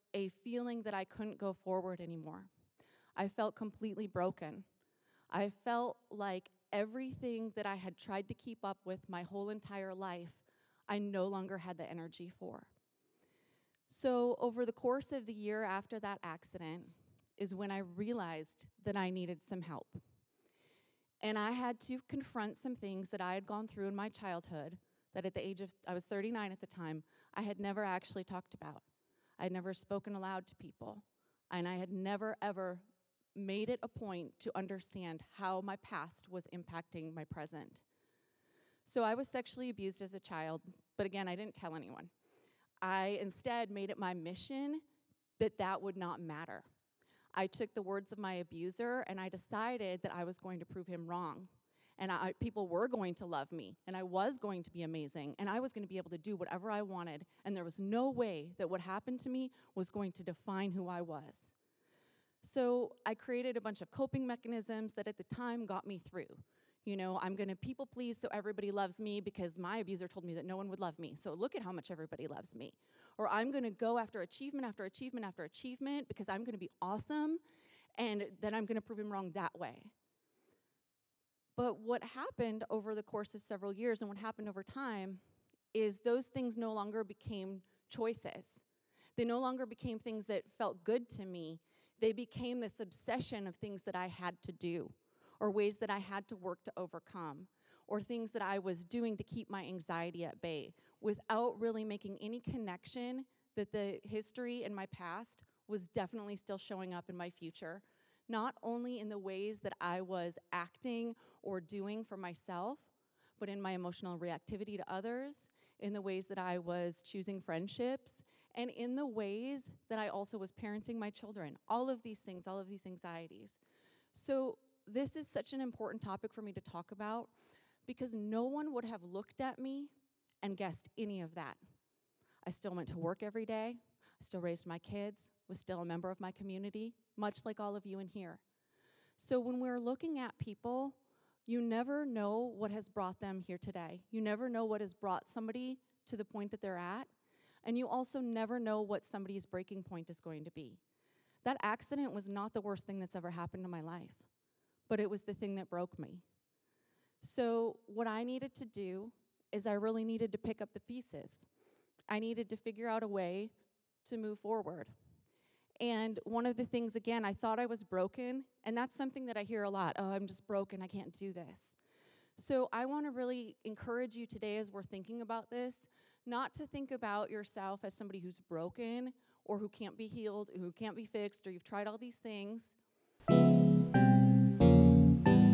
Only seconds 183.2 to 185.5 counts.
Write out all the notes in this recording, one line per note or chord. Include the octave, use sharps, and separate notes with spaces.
C#3 F3 G#3 B3 E5
B2 G3 C4 G5
E2 C#3 F3 A#3 C#4
A2 E3 G3 B3 A5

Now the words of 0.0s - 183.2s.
a feeling that I couldn't go forward anymore. I felt completely broken. I felt like everything that I had tried to keep up with my whole entire life, I no longer had the energy for. So, over the course of the year after that accident, is when I realized that I needed some help. And I had to confront some things that I had gone through in my childhood that at the age of, I was 39 at the time, I had never actually talked about. I had never spoken aloud to people. And I had never, ever made it a point to understand how my past was impacting my present. So I was sexually abused as a child, but again, I didn't tell anyone. I instead made it my mission that that would not matter. I took the words of my abuser and I decided that I was going to prove him wrong. And I, people were going to love me, and I was going to be amazing, and I was going to be able to do whatever I wanted, and there was no way that what happened to me was going to define who I was. So I created a bunch of coping mechanisms that at the time got me through. You know, I'm going to people please so everybody loves me because my abuser told me that no one would love me. So look at how much everybody loves me. Or I'm going to go after achievement after achievement after achievement because I'm going to be awesome and then I'm going to prove him wrong that way. But what happened over the course of several years and what happened over time is those things no longer became choices. They no longer became things that felt good to me. They became this obsession of things that I had to do or ways that I had to work to overcome, or things that I was doing to keep my anxiety at bay without really making any connection that the history in my past was definitely still showing up in my future. Not only in the ways that I was acting or doing for myself, but in my emotional reactivity to others, in the ways that I was choosing friendships, and in the ways that I also was parenting my children. All of these things, all of these anxieties. So, this is such an important topic for me to talk about because no one would have looked at me and guessed any of that. I still went to work every day, I still raised my kids, was still a member of my community, much like all of you in here. So when we're looking at people, you never know what has brought them here today. You never know what has brought somebody to the point that they're at. And you also never know what somebody's breaking point is going to be. That accident was not the worst thing that's ever happened to my life but it was the thing that broke me. So, what I needed to do is I really needed to pick up the pieces. I needed to figure out a way to move forward. And one of the things, again, I thought I was broken, and that's something that I hear a lot oh, I'm just broken, I can't do this. So, I want to really encourage you today as we're thinking about this, not to think about yourself as somebody who's broken or who can't be healed, who can't be fixed, or you've tried all these things